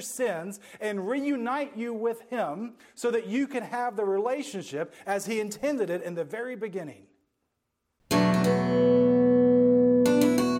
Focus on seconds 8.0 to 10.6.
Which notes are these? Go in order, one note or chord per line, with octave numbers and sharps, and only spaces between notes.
E2 B2 F#3 A3 D4
D4
B3
D4
E4
F#4